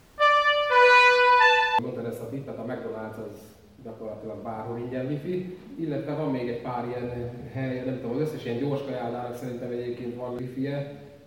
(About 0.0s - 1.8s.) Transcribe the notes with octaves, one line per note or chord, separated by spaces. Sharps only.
D5
B4
A5